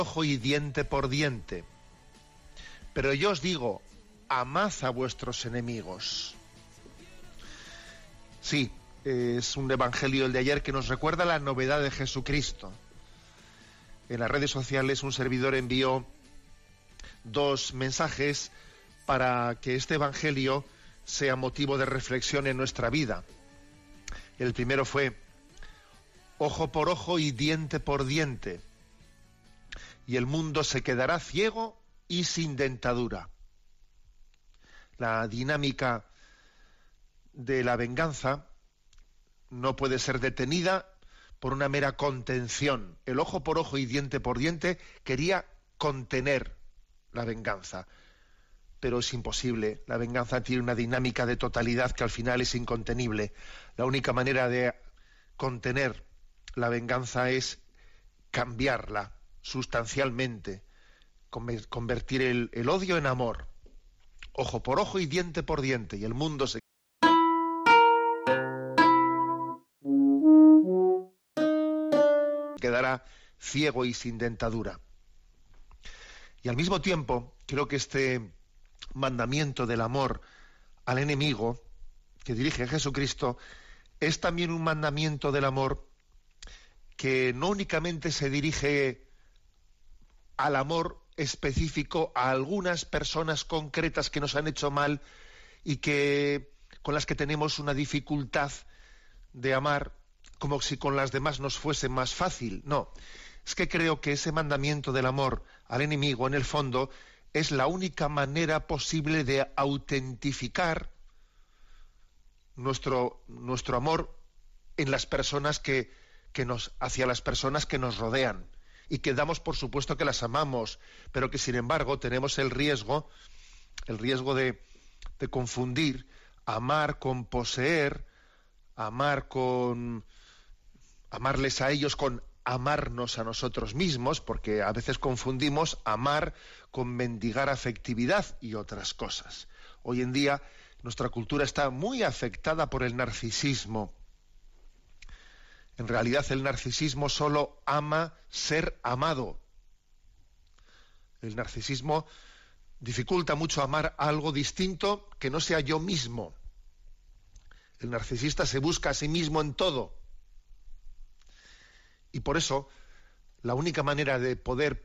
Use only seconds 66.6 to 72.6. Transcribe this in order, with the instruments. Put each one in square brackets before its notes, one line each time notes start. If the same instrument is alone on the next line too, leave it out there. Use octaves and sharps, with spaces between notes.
[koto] E4
A#4
C3
E4
[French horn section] C#3
D#4
F#3
[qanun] D#4
D4